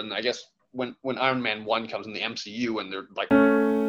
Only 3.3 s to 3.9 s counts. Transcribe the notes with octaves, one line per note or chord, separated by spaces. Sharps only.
A3 C#4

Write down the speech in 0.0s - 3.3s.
And I guess when when Iron Man one comes in the MCU and they're like,